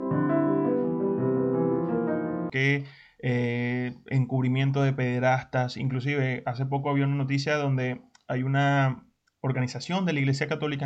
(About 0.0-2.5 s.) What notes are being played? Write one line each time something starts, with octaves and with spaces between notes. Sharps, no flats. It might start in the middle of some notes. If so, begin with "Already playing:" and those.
Already playing: G3 C4 E4
D3
E4
G3
B3
E3
G3
C3
B3
E3
F3
A#3
D#4
F3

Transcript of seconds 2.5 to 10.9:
qué eh, encubrimiento de pederastas. Inclusive hace poco había una noticia donde hay una organización de la Iglesia Católica